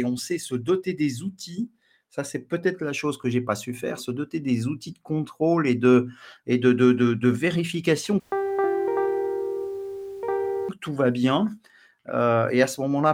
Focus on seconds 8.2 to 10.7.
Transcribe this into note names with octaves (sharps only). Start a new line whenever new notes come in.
G4
G4
F4
A#4
G4
A#4
G4